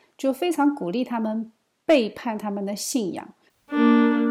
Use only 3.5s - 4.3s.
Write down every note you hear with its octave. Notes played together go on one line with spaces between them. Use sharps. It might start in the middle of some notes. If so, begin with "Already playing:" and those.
A#3 D4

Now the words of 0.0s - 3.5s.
就非常鼓励他们背叛他们的信仰，